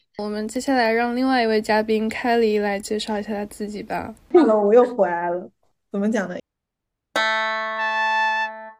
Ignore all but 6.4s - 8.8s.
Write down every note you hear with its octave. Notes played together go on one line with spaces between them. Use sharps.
A3
A5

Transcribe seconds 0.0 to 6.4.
我们接下来让另外一位嘉宾开黎来介绍一下他自己吧。Hello，我又回来了。怎么讲呢？